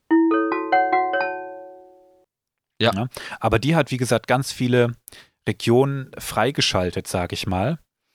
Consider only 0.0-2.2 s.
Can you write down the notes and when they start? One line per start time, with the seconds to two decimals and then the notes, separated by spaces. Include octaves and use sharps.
0.11 E4
0.31 A4 C#5
0.52 F#4 A5
0.72 C#5 F#5
0.92 F#4 F#5
1.14 C#5
1.21 A5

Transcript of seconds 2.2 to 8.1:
Ja. Aber die hat, wie gesagt, ganz viele Regionen freigeschaltet, sage ich mal,